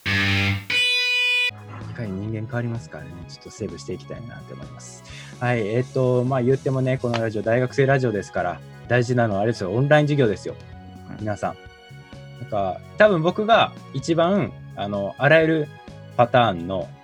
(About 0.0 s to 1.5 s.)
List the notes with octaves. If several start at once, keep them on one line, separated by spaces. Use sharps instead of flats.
G2
B4